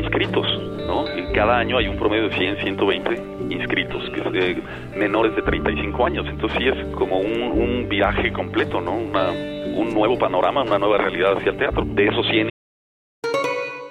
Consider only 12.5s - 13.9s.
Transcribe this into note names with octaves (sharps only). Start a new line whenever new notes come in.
A#4
C#5
B4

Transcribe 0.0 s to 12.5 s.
inscritos, ¿no? Y cada año hay un promedio de 100, 120 inscritos, que es de menores de 35 años. Entonces sí es como un, viaje completo, ¿no? Un nuevo panorama, una nueva realidad hacia el teatro. De esos 100